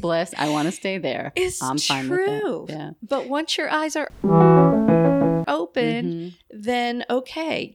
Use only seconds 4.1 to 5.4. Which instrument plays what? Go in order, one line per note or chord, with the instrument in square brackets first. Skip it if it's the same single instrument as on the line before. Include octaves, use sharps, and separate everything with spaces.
[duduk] E3 [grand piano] G3
[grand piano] F#4
C#4
A3
E3
C#4
E3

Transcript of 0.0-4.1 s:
bliss. I want to stay there. it's I'm fine true. with it. Yeah. But once your eyes are